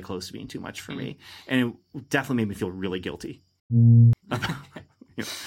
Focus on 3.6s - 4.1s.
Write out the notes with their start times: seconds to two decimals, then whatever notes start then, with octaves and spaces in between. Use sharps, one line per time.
3.70 A#2